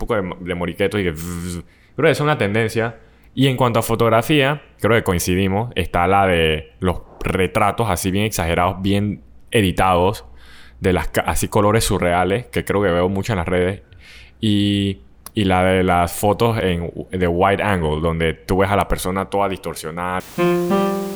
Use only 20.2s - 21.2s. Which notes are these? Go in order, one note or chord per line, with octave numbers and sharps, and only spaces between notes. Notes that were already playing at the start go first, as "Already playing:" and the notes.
F3
G3